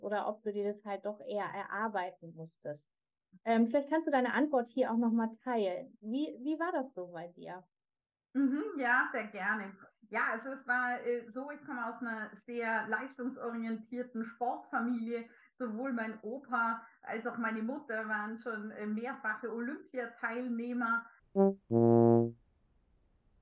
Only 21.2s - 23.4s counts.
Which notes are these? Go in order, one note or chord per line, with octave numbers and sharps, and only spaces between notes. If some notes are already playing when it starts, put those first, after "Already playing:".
G3
A#2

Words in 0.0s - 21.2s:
oder ob du dir das halt doch eher erarbeiten musstest. Ähm, vielleicht kannst du deine Antwort hier auch nochmal teilen. Wie, wie war das so bei dir? Mhm, ja, sehr gerne. Ja, also es war äh, so, ich komme aus einer sehr leistungsorientierten Sportfamilie. Sowohl mein Opa als auch meine Mutter waren schon äh, mehrfache Olympiateilnehmer.